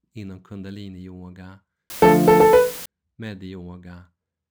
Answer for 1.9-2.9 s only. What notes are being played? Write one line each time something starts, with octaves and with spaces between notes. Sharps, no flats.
D3 F3 A3 A4
A4
A4
B4